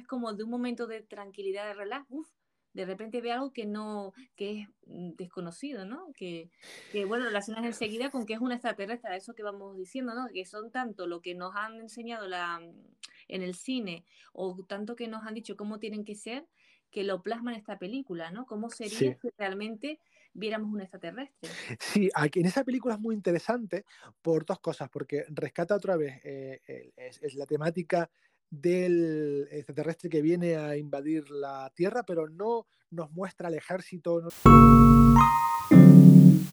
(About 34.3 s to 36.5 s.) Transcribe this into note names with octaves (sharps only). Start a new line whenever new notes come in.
G#1 C#3 A#3 C#6 E6
A#5 C6 D#6
D3 F3 F#3 C4 D#4